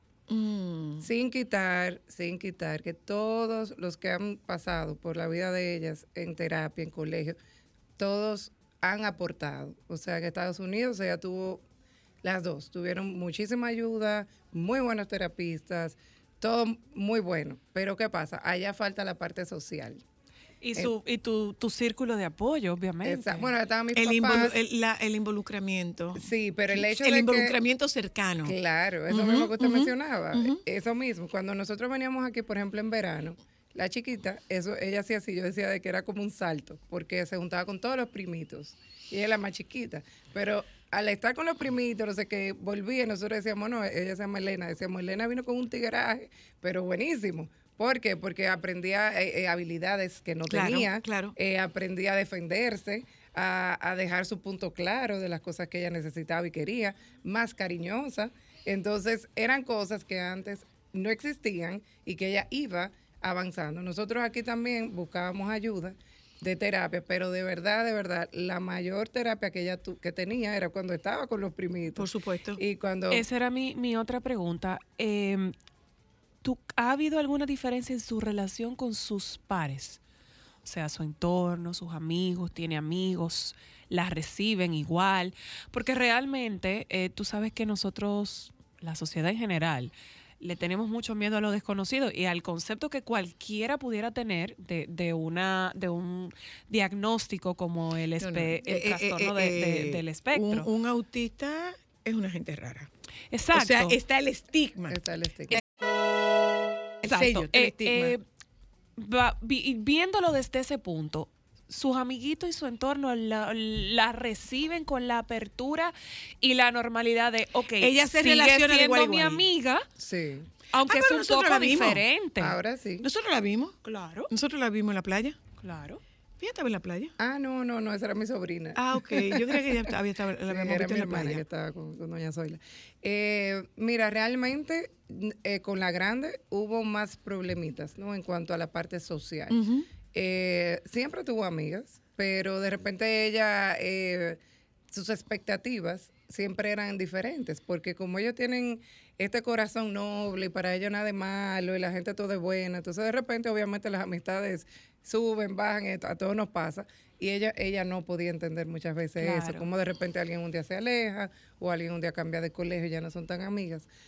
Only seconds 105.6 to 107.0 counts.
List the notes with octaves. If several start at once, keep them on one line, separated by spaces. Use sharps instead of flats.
G#3 B4 E5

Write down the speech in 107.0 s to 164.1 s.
El sello, el Eh, estigma. eh, va- vi- viéndolo desde ese punto, sus amiguitos y su entorno la, la reciben con la apertura y la normalidad de, ok, Ella se sigue relaciona siendo igual mi igual. amiga, Sí, aunque Ah, es un nosotros poco la vimos. diferente. ahora sí. Nosotros la vimos. Claro, Nosotros la vimos en la playa. claro. Fíjate en la playa. Ah, no, no, no, esa era mi sobrina. Ah, ok. Yo creía que ella había estado, la Sí, era mi en la hermana que playa. estaba con, con doña Zoila. Eh, mira, realmente eh, con la grande hubo más problemitas, ¿no? En cuanto a la parte social. Eh, siempre tuvo amigas, pero de repente ella, eh, sus expectativas siempre eran diferentes, porque como ellos tienen este corazón noble y para ellos nada de malo y la gente todo es buena, entonces de repente obviamente las amistades suben, bajan, a todos nos pasa, y ella, ella no podía entender muchas veces eso, como de repente alguien un día se aleja o alguien un día cambia de colegio y ya no son tan amigas,